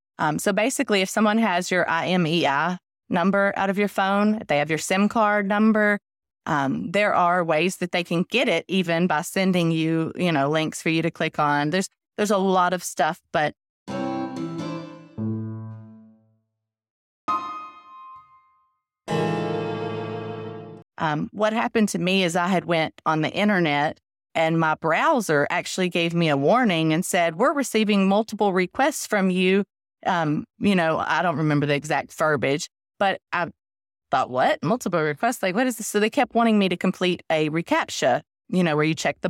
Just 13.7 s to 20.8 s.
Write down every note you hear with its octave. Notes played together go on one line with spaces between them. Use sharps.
G2 C3 C4 E4 C#5
E3
E3 D4 E4 C5
A2
C6 D#6
C#2 A2 D#3 E3 A#3 A4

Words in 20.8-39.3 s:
um, what happened to me is I had went on the internet and my browser actually gave me a warning and said, we're receiving multiple requests from you. Um, you know, I don't remember the exact verbiage, but I thought, what? Multiple requests? Like, what is this? So they kept wanting me to complete a reCAPTCHA, you know, where you check the